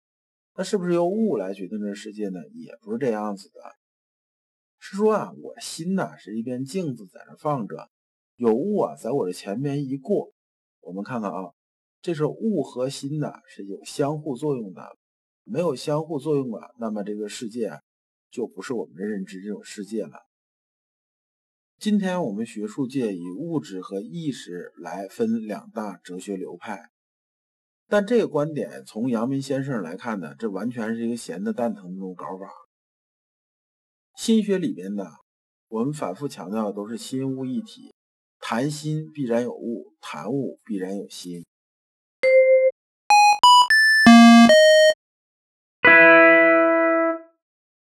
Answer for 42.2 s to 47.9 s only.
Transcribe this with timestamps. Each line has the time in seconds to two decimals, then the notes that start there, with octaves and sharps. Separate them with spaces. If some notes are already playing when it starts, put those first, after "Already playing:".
42.23 C5
43.10 G#5
43.43 B5
43.70 A6
44.07 A#3
44.49 D#5
45.85 E4 B4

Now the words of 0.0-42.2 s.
那是不是由物来决定这世界呢？也不是这样子的。是说啊，我心呢是一面镜子在那放着，有物啊在我的前面一过，我们看看啊，这是物和心呢是有相互作用的。没有相互作用了，那么这个世界就不是我们的认知这种世界了。今天我们学术界以物质和意识来分两大哲学流派，但这个观点从阳明先生来看呢，这完全是一个闲的蛋疼那种搞法。心学里边呢，我们反复强调的都是心物一体，谈心必然有物，谈物必然有心。